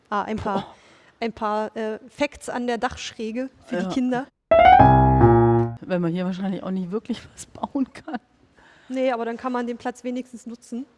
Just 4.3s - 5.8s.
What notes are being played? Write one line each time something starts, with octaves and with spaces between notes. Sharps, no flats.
E5
F5
F#5
G5
C2 G#5
A#2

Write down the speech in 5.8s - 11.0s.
Weil man hier wahrscheinlich auch nicht wirklich was bauen kann. Nee, aber dann kann man den Platz wenigstens nutzen.